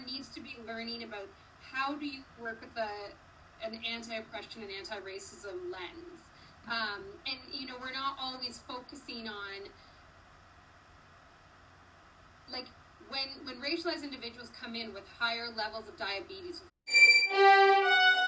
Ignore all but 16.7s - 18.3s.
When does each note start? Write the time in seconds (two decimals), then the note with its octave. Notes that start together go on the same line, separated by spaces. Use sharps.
16.91 D7
17.32 G4
17.84 F#5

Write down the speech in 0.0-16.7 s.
needs to be learning about how do you work with a, an anti-oppression and anti-racism lens. Um, and you know, we're not always focusing on like when when racialized individuals come in with higher levels of diabetes, with